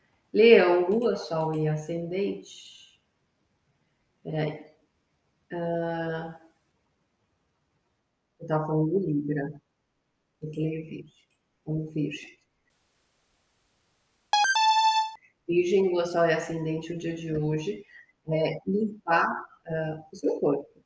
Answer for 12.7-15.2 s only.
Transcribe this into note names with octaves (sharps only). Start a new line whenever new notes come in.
G#5
G6
A5